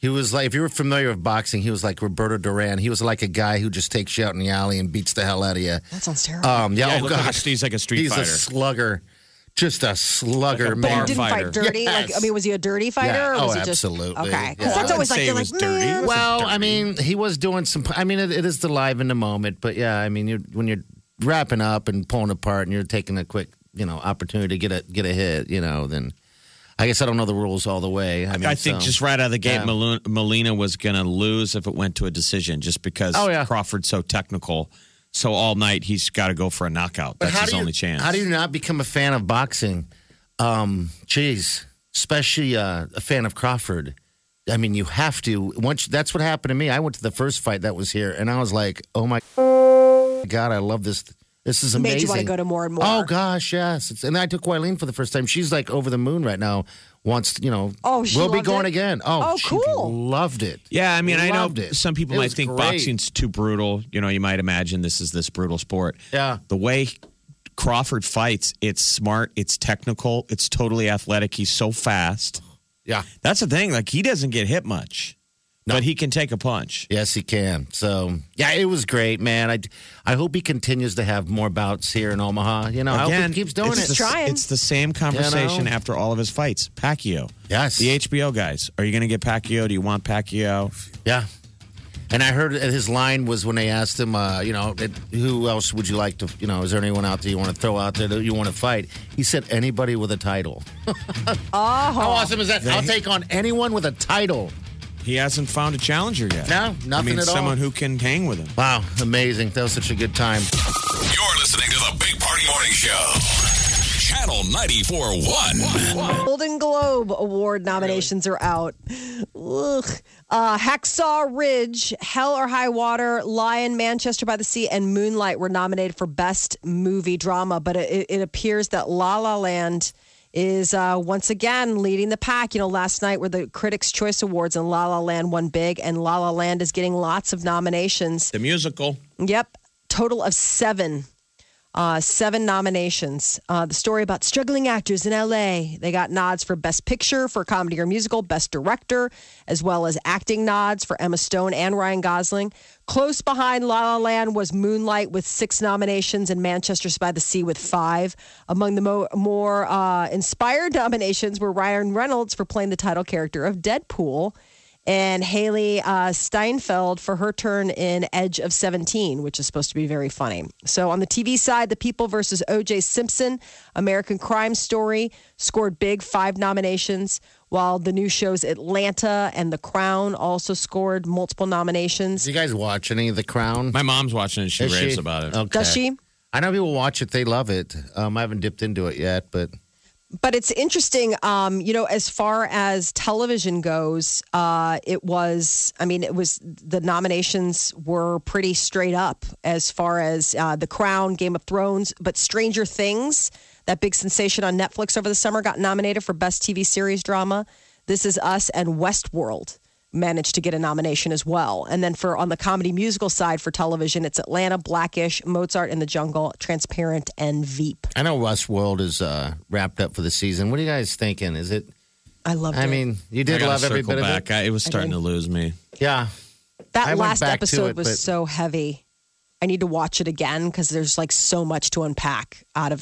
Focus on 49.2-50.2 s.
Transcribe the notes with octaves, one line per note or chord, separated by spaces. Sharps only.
C4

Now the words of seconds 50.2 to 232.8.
god, I love this. This is Made amazing." you wanna go to more and more. Oh gosh, yes. It's, and I took Wileen for the first time. She's like over the moon right now. Wants you know. Oh, she we'll be going it? again. Oh, Oh, she cool. Loved it. Yeah, I mean, I know Loved it. some people It might think great. boxing's too brutal. You know, you might imagine this is this brutal sport. Yeah. The way Crawford fights, it's smart, it's technical, it's totally athletic. He's so fast. Yeah. That's the thing. Like he doesn't get hit much, but he can take a punch. Yes, he can. So yeah, it was great, man. I, I hope he continues to have more bouts here in Omaha. You know, I Again, hope he keeps doing it's it. The, Trying. It's the same conversation You know? after all of his fights. Pacquiao. Yes. The HBO guys. Are you going to get Pacquiao? Do you want Pacquiao? Yeah. And I heard his line was when they asked him, uh, you know, that, who else would you like to, you know, is there anyone out there you want to throw out there that you want to fight? He said, anybody with a title. Oh, How awesome is that? I'll take on anyone with a title. He hasn't found a challenger yet. No, I nothing mean, at all. someone who can hang with him. Wow, amazing. That was such a good time. You're listening to the Big Party Morning Show. Channel 94.1. Golden Globe Award nominations are out. Ugh. Uh, Hacksaw Ridge, Hell or High Water, Lion, Manchester by the Sea, and Moonlight were nominated for Best Movie Drama, but it, it appears that La La Land is uh, once again leading the pack. You know, last night were the Critics' Choice Awards, and La La Land won big, and La La Land is getting lots of nominations. The musical. Yep. Total of seven. Uh, seven nominations. Uh, the story about struggling actors in LA. They got nods for Best Picture, for Comedy or Musical, Best Director, as well as acting nods for Emma Stone and Ryan Gosling. Close behind La La Land was Moonlight with six nominations and Manchester's by the Sea with five. Among the mo- more uh, inspired nominations were Ryan Reynolds for playing the title character of Deadpool and Hailee uh, Steinfeld for her turn in Edge of 17, which is supposed to be very funny. So on the TV side, The People versus O.J. Simpson, American Crime Story, scored big, five nominations, while the new shows Atlanta and The Crown also scored multiple nominations. Do you guys watch any of The Crown? My mom's watching it. She Is raves she? about it. Okay. Does she? I know people watch it. They love it. Um, I haven't dipped into it yet, but but it's interesting um, you know as far as television goes uh, it was i mean it was the nominations were pretty straight up as far as uh, the crown game of thrones but stranger things that big sensation on netflix over the summer got nominated for best tv series drama. This is us and westworld managed to get a nomination as well and then for on the comedy musical side for television it's atlanta blackish mozart in the jungle transparent and veep I know Westworld is uh, wrapped up for the season. What are you guys thinking? Is it? i love I it mean, you did gotta love every bit back. of it. I, it was starting to lose me. Yeah. That I last episode it, was but- so heavy. I need to watch it again because there's like so much to unpack out of